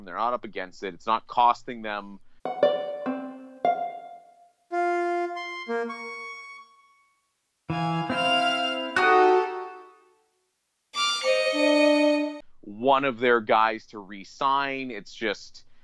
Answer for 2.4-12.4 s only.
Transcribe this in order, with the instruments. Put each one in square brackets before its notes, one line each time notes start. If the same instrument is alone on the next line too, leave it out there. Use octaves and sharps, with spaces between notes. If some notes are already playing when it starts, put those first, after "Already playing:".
[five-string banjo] F#5
D5
C4
F5
[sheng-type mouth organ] F4
C6
A#3
C#6
[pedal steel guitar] E3 [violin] F5 G#5
[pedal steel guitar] C4 E4 C5 [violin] F5 F6
[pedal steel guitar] D#4 A5 F#6 [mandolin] F#4 D#6 [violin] G4 A4
[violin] D6 F6
[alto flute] C5 [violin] D#5 C#7
[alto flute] D4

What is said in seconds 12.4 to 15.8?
one of their guys to re-sign. It's just